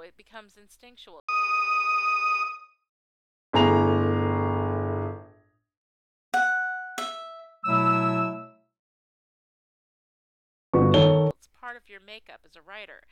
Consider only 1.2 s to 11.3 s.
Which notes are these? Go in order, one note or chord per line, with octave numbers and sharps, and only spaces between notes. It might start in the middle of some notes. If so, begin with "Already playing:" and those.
D#6
G1 A2 G#4 A#5 F7
F#5
E5
B2 F#3 A3 E4 E6
G1 B3 F#4 C#6
D#3 A4 C#5 G7